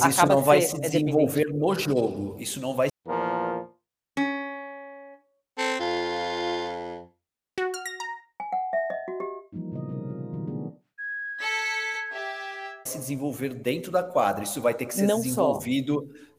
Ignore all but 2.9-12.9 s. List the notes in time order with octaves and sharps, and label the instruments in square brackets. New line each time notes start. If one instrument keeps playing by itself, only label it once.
[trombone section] E2 A#2 F3 A#4
[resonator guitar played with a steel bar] C#4
[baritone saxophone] C4 [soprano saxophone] A4
[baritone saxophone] F2 [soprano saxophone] F4
[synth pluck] F#4
F6
A#6
A#5
[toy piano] G#5
F#5
E5
D#5
F#4
G4
[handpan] E3 F3 G3 A#3 D#4
A#2 C#3 B3 D#5
C3 G3 C#4 D#4 A#4
F4
B2 D#3 F#3
A3 B3 D4 F#4 G#4
[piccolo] G#6
[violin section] A4 B6 C#7
G4 E5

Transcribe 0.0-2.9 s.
isso não vai se desenvolver no jogo, isso não vai